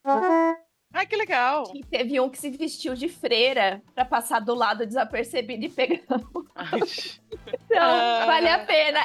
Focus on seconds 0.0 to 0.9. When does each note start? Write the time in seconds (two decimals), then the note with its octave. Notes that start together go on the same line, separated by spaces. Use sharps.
0.07 C#4
0.14 A3
0.21 F#4
0.28 E4